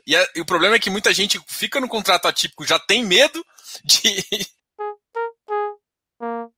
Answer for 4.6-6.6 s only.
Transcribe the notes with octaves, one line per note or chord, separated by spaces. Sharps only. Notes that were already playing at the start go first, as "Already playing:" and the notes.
G#4
A#4
G#4
A#3